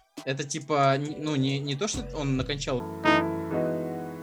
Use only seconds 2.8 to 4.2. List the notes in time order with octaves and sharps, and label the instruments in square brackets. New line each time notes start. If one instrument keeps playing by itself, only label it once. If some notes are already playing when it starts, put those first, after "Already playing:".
Already playing: [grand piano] F#2 E3 A3 E4
[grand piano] F#2 E3 A3 E4 [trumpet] D#4
[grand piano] E3 G#3 B3 D#4 F#4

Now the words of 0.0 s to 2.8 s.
Это, типа, ну, не, не то, что он накончал